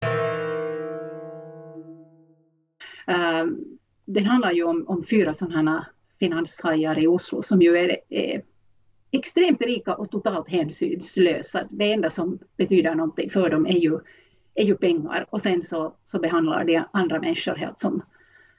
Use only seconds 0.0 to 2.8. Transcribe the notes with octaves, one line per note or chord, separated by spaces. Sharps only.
D#3 E3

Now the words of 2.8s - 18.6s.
Uh, den handlar ju om, om fyra sådana finanshajar i Oslo som ju är, är extremt rika och totalt hänsynslösa. Det enda som betyder någonting för dem är ju, är ju pengar och sen så, så behandlar de andra människor helt som,